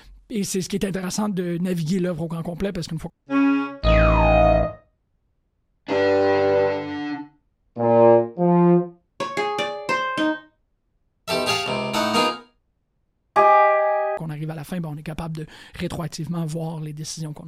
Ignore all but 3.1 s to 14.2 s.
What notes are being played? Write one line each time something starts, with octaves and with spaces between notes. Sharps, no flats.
C#3 C#4
A1 D#3 D#5
G2 D3 D4
A#2
F3
C#5
G#4
D5
C5
D#4
B1 G4 A4 E5
G4 G#4 C#5 F5 A5
C#2 C3
A2 D#4 A4 F#5
A#3 B3 D#4 F4 G#4
G4 D#5 G#5 D6